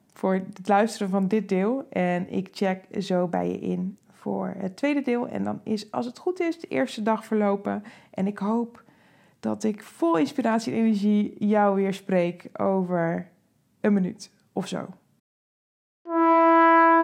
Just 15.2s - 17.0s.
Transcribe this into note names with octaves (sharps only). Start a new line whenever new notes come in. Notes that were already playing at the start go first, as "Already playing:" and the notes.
E4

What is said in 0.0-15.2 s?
voor het luisteren van dit deel. En ik check zo bij je in voor het tweede deel. En dan is, als het goed is, de eerste dag verlopen. En ik hoop dat ik vol inspiratie en energie jou weer spreek over een minuut of zo.